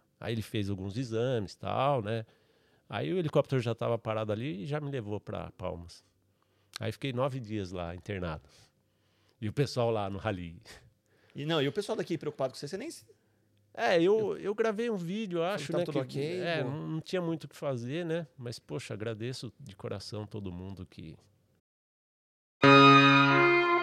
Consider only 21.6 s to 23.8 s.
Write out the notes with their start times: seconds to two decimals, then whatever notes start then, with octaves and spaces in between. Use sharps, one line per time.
22.63 C#3 D#6
23.31 F4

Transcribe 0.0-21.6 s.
Aí ele fez alguns exames tal, né? Aí o helicóptero já estava parado ali e já me levou para Palmas. Aí fiquei nove dias lá, internado. E o pessoal lá no rally. E não, e o pessoal daqui preocupado com você, você nem. É, eu, eu gravei um vídeo, acho, tá né? tudo que, ok, é, não, não tinha muito o que fazer, né? Mas, poxa, agradeço de coração todo mundo que.